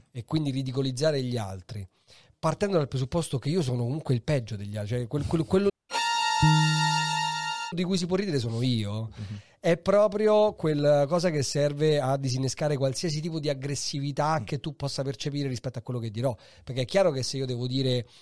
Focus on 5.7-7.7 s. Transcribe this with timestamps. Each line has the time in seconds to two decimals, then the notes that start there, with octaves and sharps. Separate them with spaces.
5.91 A5 A#5 F6
6.43 D#3